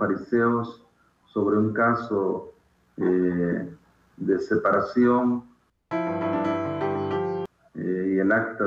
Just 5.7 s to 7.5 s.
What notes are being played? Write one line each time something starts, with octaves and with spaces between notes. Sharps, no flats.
F3 E4
G2
G2 E4
G2 D4
E4
G2
D3
G2 G4
G2
F3 G4